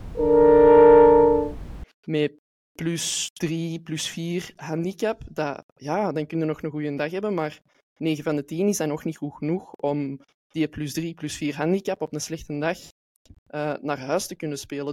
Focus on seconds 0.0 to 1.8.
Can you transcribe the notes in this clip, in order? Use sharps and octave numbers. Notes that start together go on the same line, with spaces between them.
D#3 D4 A4 A#4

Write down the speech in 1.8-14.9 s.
met plus 3, plus 4 handicap. Dat, ja, dan kun je nog een goede dag hebben, maar 9 van de 10 is dat nog niet goed genoeg om die plus 3, plus 4 handicap op een slechte dag uh, naar huis te kunnen spelen.